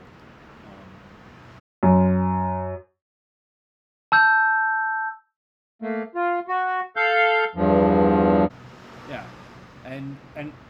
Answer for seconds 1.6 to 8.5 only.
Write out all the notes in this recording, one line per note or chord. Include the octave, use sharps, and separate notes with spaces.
F#2
A5 E6 G6
A3 A#3
F4
F#4
A4 F5 G6
E2 G2 F3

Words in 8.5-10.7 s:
yeah, and and